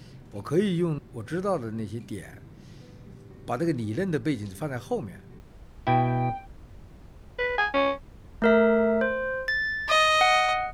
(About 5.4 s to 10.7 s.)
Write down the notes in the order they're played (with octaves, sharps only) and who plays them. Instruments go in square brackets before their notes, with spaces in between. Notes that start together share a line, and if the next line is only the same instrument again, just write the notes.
[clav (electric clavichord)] B2 E4 [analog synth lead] G5
[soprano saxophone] B4
G#5
C#4
[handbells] A3 A#4 E5
C5
A6
[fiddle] D#5
[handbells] F#5